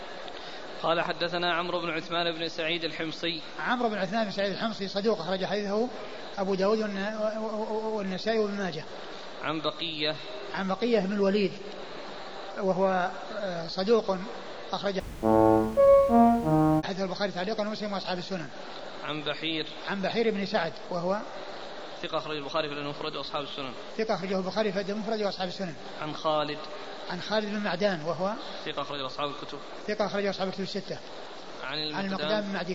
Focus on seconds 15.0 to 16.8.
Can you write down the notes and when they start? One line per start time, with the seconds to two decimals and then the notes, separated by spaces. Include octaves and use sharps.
15.23 A2
15.77 C#5
16.10 A#3
16.44 D#3